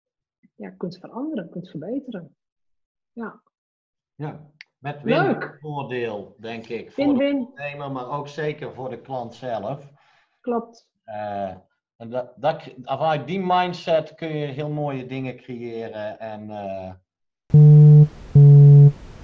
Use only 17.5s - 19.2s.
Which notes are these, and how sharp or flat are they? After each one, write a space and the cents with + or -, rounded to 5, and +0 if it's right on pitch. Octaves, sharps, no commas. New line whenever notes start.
D3 +30
D3 -45